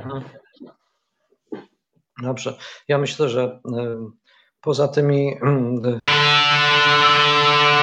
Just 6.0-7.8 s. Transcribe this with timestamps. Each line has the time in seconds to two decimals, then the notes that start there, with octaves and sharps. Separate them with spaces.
6.08 D3 A4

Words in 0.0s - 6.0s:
Mhm. Dobrze. Ja myślę, że y, poza tymi y,